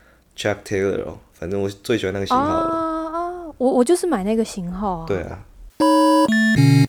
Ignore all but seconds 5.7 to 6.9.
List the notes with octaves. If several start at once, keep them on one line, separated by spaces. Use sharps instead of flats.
D#4 C#5 B5
A3 A6
B2 D3 C#4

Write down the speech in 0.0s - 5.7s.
Chuck Taylor 哦，反正我最喜欢那个型号了。啊啊！我我就是买那个型号啊。对啊